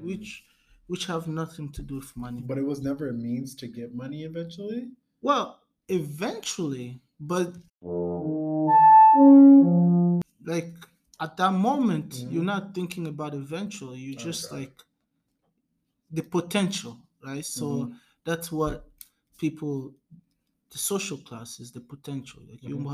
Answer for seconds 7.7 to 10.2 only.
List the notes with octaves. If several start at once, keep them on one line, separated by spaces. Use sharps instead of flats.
F2
D#3
A5
C#4
F3